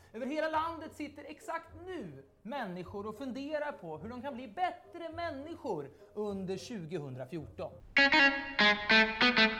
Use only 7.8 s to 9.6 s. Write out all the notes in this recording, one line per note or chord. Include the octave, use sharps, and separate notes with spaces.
C#4
D#4
C#4
G#3
A3
B3
A3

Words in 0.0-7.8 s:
Över hela landet sitter exakt nu människor och funderar på hur de kan bli bättre människor under 2014.